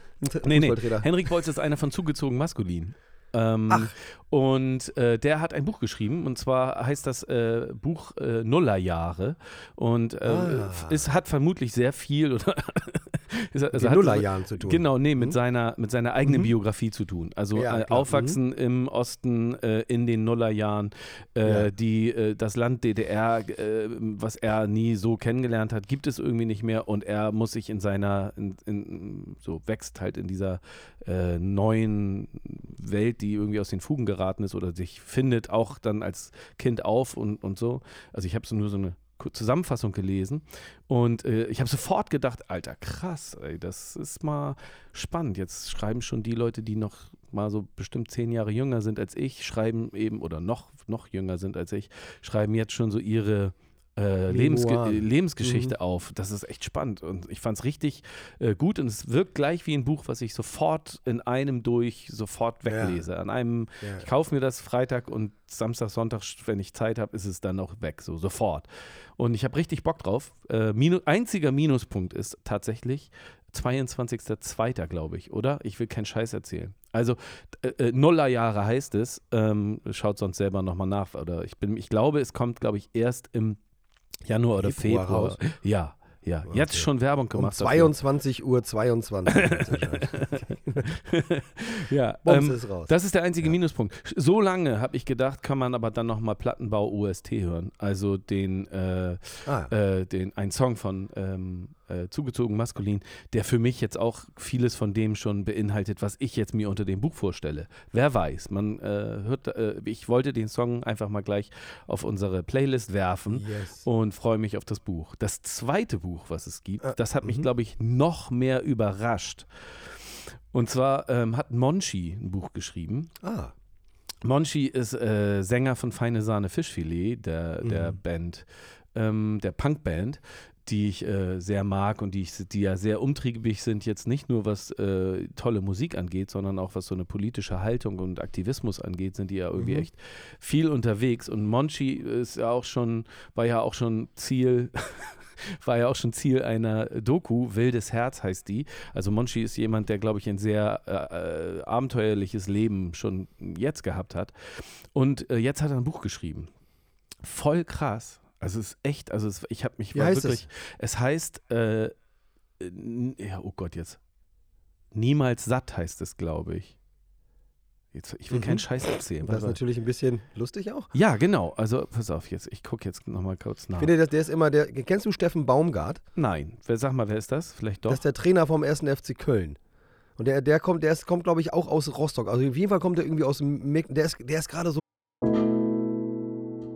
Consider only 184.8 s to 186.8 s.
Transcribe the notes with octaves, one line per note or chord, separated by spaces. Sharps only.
B2 A3 E4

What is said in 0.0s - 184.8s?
Ein Nee, nee. Henrik Bolz ist einer von zugezogen maskulin. Ähm, Ach. Und äh, der hat ein Buch geschrieben und zwar heißt das äh, Buch äh, Nullerjahre und äh, Ah. es hat vermutlich sehr viel oder es Mit also Nullerjahren zu tun. Genau, nee, mit, Mhm. seiner, mit seiner eigenen Mhm. Biografie zu tun. Also Ja, äh, aufwachsen im Osten äh, in den Nullerjahren, äh, Ja. die, äh, das Land DDR, äh, was er nie so kennengelernt hat, gibt es irgendwie nicht mehr und er muss sich in seiner, in, in, so wächst halt in dieser äh, neuen Welt, die irgendwie aus den Fugen geraten ist oder sich findet auch dann als Kind auf und, und so. Also ich habe so nur so eine Zusammenfassung gelesen und äh, ich habe sofort gedacht, Alter, krass, ey, das ist mal spannend. Jetzt schreiben schon die Leute, die noch mal so bestimmt zehn Jahre jünger sind als ich, schreiben eben oder noch, noch jünger sind als ich, schreiben jetzt schon so ihre äh, Lebensge äh, Lebensgeschichte auf. Das ist echt spannend und ich fand es richtig äh, gut und es wirkt gleich wie ein Buch, was ich sofort in einem durch sofort weglese. An einem, Ja. ich kaufe mir das Freitag und Samstag, Sonntag, wenn ich Zeit habe, ist es dann auch weg, so sofort. Und ich habe richtig Bock drauf. Äh, Minu einziger Minuspunkt ist tatsächlich 22.02. glaube ich, oder? Ich will keinen Scheiß erzählen. Also äh, Nullerjahre heißt es. Ähm, schaut sonst selber nochmal nach. Oder ich bin, ich glaube, es kommt, glaube ich, erst im Januar oder Februar Februar. raus. Ja, ja. Jetzt Okay. schon Werbung Um gemacht. dafür. 22 Uhr 22. ja, Bums ähm, ist raus. Das ist der einzige Ja. Minuspunkt. So lange habe ich gedacht, kann man aber dann nochmal Plattenbau UST hören. Also den, äh, ah, äh, den, ein Song von ähm, äh, zugezogen maskulin, der für mich jetzt auch vieles von dem schon beinhaltet, was ich jetzt mir unter dem Buch vorstelle. Wer weiß, man äh, hört, äh, ich wollte den Song einfach mal gleich auf unsere Playlist werfen Yes. und freue mich auf das Buch. Das zweite Buch, was es gibt, Äh, das hat mich, mhm. glaube ich, noch mehr überrascht. Und zwar ähm, hat Monchi ein Buch geschrieben. Ah, Monchi ist äh, Sänger von Feine Sahne Fischfilet, der, der Mhm. Band, ähm, der Punkband, die ich äh, sehr mag und die, ich, die ja sehr umtriebig sind, jetzt nicht nur was äh, tolle Musik angeht, sondern auch was so eine politische Haltung und Aktivismus angeht, sind die ja irgendwie Mhm. echt viel unterwegs. Und Monchi ist ja auch schon, war ja auch schon Ziel. War ja auch schon Ziel einer Doku, Wildes Herz heißt die. Also Monchi ist jemand, der, glaube ich, ein sehr äh, äh, abenteuerliches Leben schon jetzt gehabt hat. Und äh, jetzt hat er ein Buch geschrieben. Voll krass. Also es ist echt, also es, ich habe mich Wie heißt wirklich. Es, heißt, äh, ja, oh Gott, jetzt. Niemals satt heißt es, glaube ich. Jetzt, ich will Mhm. keinen Scheiß erzählen. das ist natürlich ein bisschen lustig auch. Ja, genau. Also pass auf jetzt. Ich gucke jetzt nochmal kurz nach. Ich finde, der ist immer der. Kennst du Steffen Baumgart? Nein. Wer, sag mal, wer ist das? Vielleicht doch. Das ist der Trainer vom 1. FC Köln. Und der, der kommt, der ist, kommt, glaube ich, auch aus Rostock. Also auf jeden Fall kommt er irgendwie aus dem Der ist, der ist gerade so